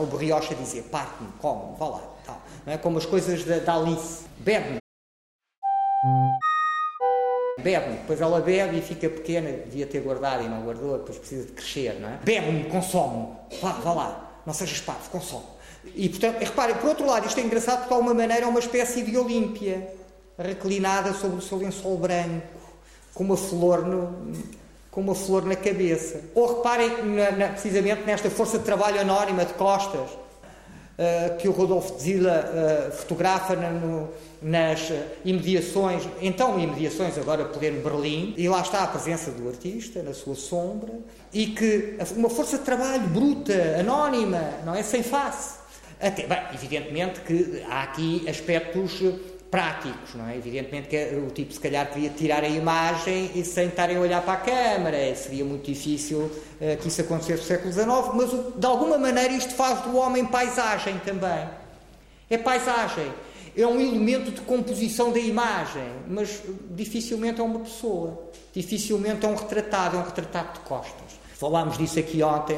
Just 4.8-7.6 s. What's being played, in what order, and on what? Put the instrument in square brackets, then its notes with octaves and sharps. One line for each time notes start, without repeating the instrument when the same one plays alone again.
[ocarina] G5
[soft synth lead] C3
[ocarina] D#6 [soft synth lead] A#6
[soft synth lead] B4 [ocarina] G5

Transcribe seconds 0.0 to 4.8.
brioche a dizer parte-me, come-me, vá lá. Tal. Não é? Como as coisas da, da Alice. Bebe-me,